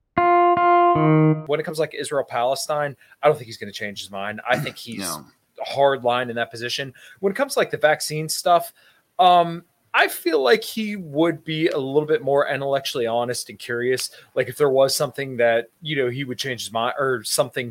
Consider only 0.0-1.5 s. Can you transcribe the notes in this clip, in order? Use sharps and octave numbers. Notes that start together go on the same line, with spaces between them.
F4
F4
D#3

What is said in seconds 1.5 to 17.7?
When it comes like Israel Palestine, I don't think he's going to change his mind. I think he's No. hard line in that position. When it comes to like the vaccine stuff, um, I feel like he would be a little bit more intellectually honest and curious. Like if there was something that you know he would change his mind or something